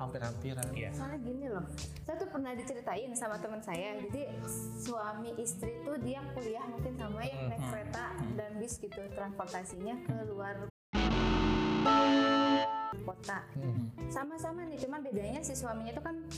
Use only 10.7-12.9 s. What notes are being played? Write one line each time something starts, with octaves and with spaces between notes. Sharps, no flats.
A1 G#3 E4 F#5
F1 A3 D#4 F#4
C#4 A4 C#5 E5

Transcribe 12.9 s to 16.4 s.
kota. Sama-sama nih, cuman bedanya si suaminya tuh kan